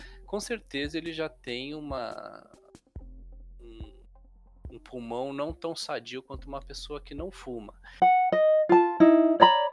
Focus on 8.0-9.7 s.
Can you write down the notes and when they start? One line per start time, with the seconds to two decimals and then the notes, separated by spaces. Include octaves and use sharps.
8.02 F#5
8.32 D#5
8.69 F4 A5
9.00 D#4 E4
9.40 C#5 D5 A#5 B5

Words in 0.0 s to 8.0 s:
com certeza ele já tem uma um, um pulmão não tão sadio quanto uma pessoa que não fuma.